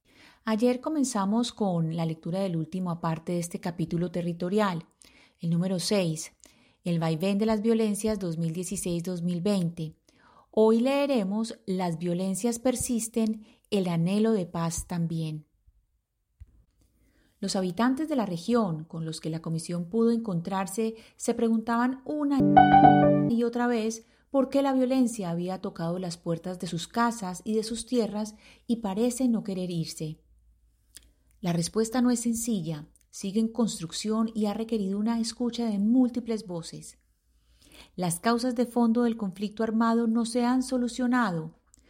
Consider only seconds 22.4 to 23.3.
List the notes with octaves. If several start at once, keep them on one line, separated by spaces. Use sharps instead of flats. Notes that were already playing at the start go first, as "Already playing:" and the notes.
Already playing: D3 G3 D4
F#5
G5
D3 G3 D4 F#5
D5